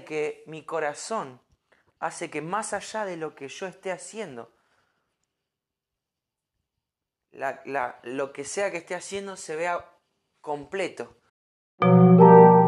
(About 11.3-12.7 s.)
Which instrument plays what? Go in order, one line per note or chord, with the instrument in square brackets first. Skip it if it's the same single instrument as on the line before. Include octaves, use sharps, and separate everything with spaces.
[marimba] B2 F3 [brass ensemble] F#3
[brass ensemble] G3 A#3 G4 [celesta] A#4 A5 A#5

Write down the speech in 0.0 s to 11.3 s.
que mi corazón hace que más allá de lo que yo esté haciendo, lo que sea que esté haciendo se vea completo,